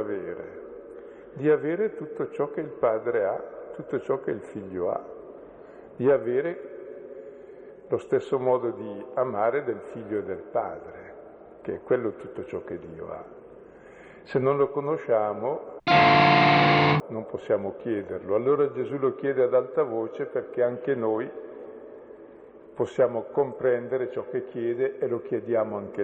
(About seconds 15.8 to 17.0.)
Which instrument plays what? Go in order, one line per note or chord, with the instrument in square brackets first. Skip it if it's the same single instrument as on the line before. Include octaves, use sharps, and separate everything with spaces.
[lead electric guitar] D3 F4